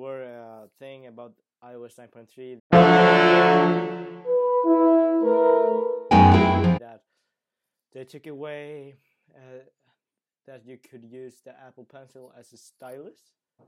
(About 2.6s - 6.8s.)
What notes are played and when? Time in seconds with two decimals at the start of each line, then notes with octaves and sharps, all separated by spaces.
2.73 D3 F3 F#3 A3
4.27 B4
4.65 E4
5.23 A3 A#4 B4
6.11 F#2 G#3 B3 D#4 G5 G#5
6.34 C4 E4 G#4 G5
6.64 F3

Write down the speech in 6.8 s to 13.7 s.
that they took away uh, that you could use the Apple Pencil as a stylus,